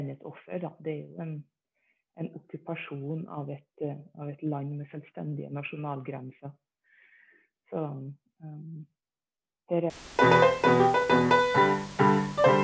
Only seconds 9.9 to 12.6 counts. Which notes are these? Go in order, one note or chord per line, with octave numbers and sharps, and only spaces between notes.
E2 B2 B3 B4
B4
C5
E2 B2 B3 B4
G4
B4
E2 B2 B3 B4
B4
G2 D3 G3
G2 D3 G3
D5
D3 G3 C5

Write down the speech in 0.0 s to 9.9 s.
enn et offer. Da. Det er jo en okkupasjon av et, av et, land med selvstendige nasjonalgrenser. Så um, her